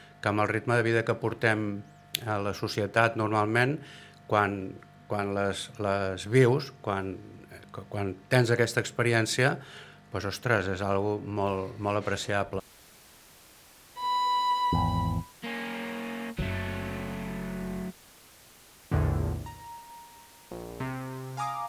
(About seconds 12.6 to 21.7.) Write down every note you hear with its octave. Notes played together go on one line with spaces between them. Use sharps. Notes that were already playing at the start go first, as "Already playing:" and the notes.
B5
G#1 E2
A#3 C#4
F#1 C#3 F#3 A3
A#1 E2 A2 D3
A#5
A#1
C3
F5 G#5 A#5 D6 D#6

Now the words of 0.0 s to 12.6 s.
que amb el ritme de vida que portem a la societat normalment, quan, quan les, les vius, quan, quan tens aquesta experiència, pues, ostres, és algo molt, molt apreciable.